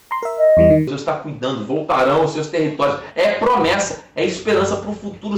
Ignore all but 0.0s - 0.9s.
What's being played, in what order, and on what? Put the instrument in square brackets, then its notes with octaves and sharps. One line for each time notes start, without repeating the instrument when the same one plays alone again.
[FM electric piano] A#5 C6
A#4 E5
[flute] D#5
[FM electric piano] E2 E3 G3
D#3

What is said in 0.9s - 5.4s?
Deus está cuidando. Voltarão aos seus territórios. É promessa, é esperança para o futuro.